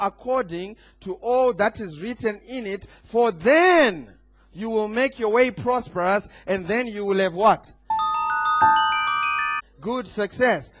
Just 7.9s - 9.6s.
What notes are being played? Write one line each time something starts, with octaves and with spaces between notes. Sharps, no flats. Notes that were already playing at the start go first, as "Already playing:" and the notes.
Already playing: A5
D#6
A#5
F#6
D#6
A5 G6
F#7
D7
D6
D#7
A6